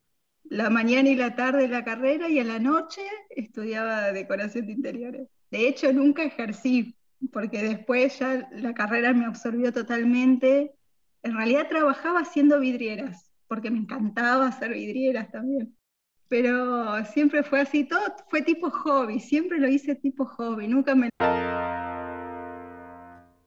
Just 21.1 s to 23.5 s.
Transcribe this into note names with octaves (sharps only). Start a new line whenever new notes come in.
F2 A#4 D#5 A5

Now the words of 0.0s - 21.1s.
la mañana y la tarde de la carrera y a la noche estudiaba decoración de interiores. De hecho, nunca ejercí, porque después ya la carrera me absorbió totalmente en realidad trabajaba haciendo vidrieras, porque me encantaba hacer vidrieras también. Pero siempre fue así, todo fue tipo hobby, siempre lo hice tipo hobby, nunca me